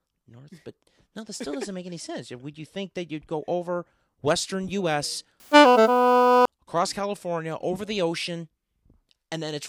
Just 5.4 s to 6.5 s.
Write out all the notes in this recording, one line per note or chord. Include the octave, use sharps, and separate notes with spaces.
D4
B3
A3
B3